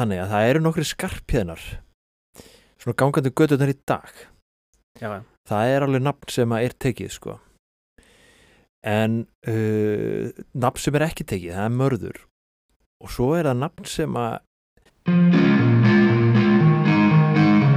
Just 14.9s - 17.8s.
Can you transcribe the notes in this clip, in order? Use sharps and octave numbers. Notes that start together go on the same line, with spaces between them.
F3
G#3 C#4 F4
A#2
G#3 F4
A#2
G#3 F4
D#3
G#3 D#4
D#3
G#3 D#4
C#3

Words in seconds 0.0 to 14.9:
þannig að það eru nokkri Skarpíðinar svona gangandi götunar í dag. Já, það er alveg nafn sem er tekið sko. En uh, nafn sem er ekki tekið það er mörður. Og svo er það nafn sem að